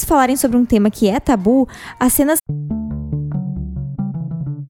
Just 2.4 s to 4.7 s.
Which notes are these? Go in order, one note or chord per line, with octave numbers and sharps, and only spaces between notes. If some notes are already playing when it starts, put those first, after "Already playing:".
D3
D2 A3
D2
D3
C#3 F#3
C#2
C#3
C#3 G3
E3
C#3
E3
C#3
D3